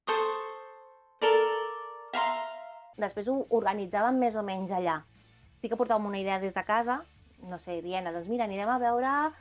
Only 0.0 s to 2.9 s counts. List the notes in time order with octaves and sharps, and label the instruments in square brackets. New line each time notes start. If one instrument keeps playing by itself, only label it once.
[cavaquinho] A4 C5 C#6 D#6
A4 A#4 D5
E5 F5 A#5 C6